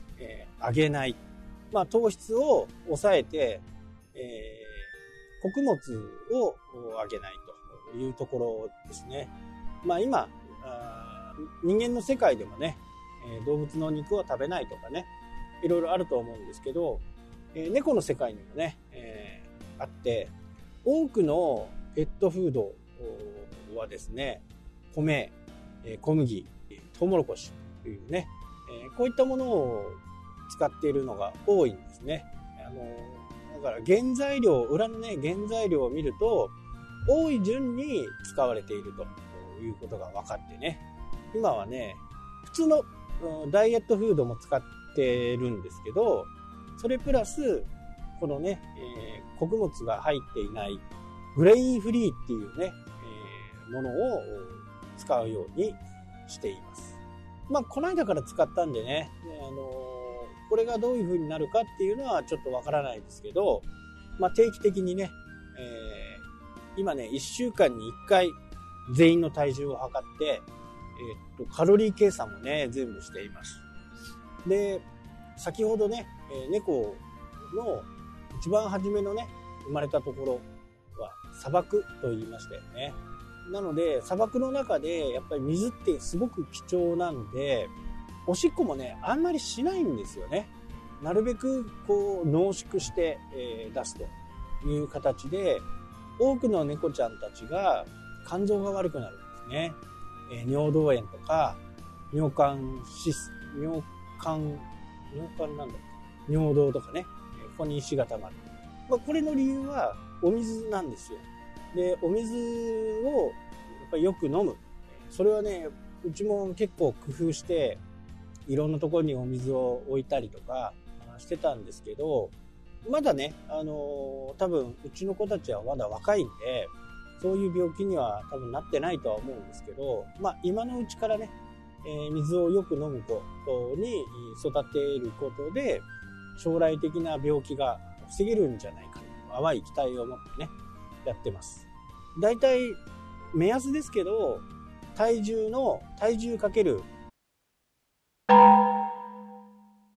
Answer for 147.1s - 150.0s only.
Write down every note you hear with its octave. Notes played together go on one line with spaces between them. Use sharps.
G#3 B4 G5 A#5 B5